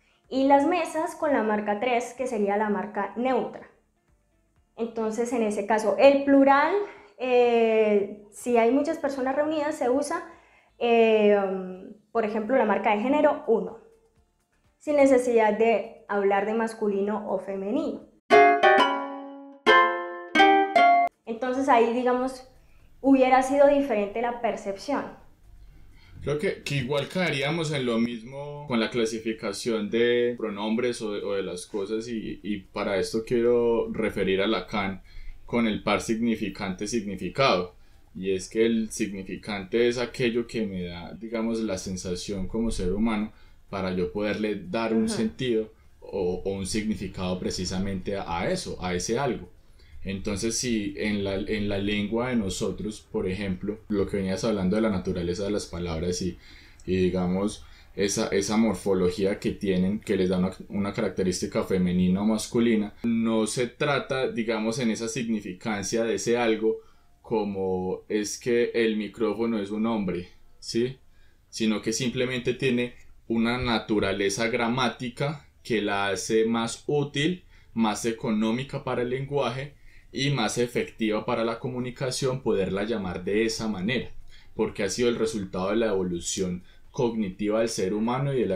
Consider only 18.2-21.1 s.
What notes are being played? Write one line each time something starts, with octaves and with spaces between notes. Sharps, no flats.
D4 F#4 G#4 F5
F#4 G4 D5 D#5
C#4 B5
F4 A4 C5 B5
D#4 G4
C#4 F5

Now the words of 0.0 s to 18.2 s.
Y las mesas con la marca 3, que sería la marca neutra. Entonces, en ese caso, el plural, eh, si hay muchas personas reunidas, se usa, eh, por ejemplo, la marca de género 1, sin necesidad de hablar de masculino o femenino.